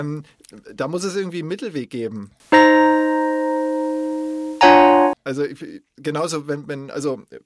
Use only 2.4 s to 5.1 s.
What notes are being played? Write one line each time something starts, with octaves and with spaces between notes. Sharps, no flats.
D#4 C5 A#5 A#6
D4 F4 C#5 F#5 G#5 A#5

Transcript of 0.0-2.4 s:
ähm, da muss es irgendwie einen Mittelweg geben.